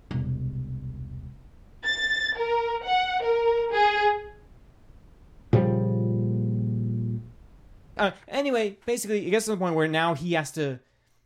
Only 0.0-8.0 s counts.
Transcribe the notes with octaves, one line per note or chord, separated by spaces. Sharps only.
E1 C2
A6
A#4
F#5
A#4
G#4
A#2 C#3 F3 G3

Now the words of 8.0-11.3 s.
Uh, anyway, basically, it gets to the point where now he has to.